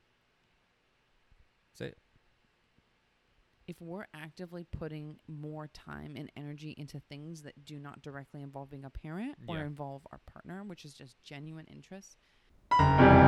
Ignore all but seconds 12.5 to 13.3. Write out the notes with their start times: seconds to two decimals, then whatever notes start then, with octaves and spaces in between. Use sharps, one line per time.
12.71 B5
12.79 F#1 A#5
12.98 F2 C3 E3 G3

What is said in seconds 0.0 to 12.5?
Say it. if we're actively putting more time and energy into things that do not directly involve being a parent or Yeah. involve our partner, which is just genuine interest,